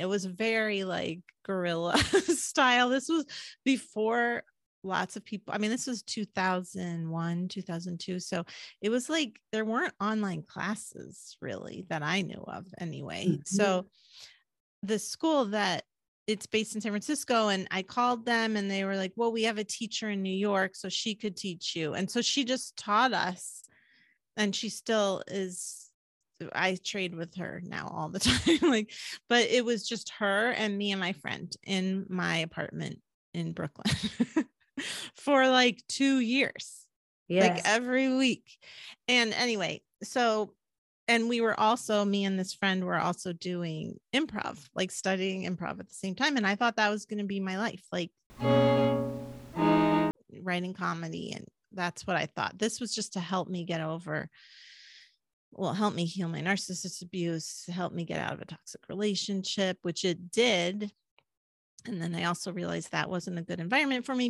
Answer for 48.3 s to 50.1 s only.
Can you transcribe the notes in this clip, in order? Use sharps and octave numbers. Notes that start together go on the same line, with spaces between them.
B2 A#3 C#4 G#4 C#5
E3 G#3 D#4